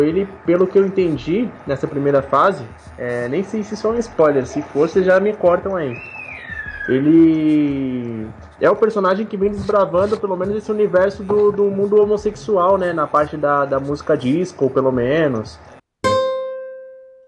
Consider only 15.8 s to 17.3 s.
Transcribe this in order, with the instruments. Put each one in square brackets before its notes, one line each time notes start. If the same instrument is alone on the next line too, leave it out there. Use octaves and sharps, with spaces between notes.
[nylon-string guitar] C5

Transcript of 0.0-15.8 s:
ele, pelo que eu entendi nessa primeira fase, é, nem sei se isso é um spoiler, se for, vocês já me cortam aí. Ele é o personagem que vem desbravando pelo menos esse universo do, do mundo homossexual, né? Na parte da, da música disco, pelo menos.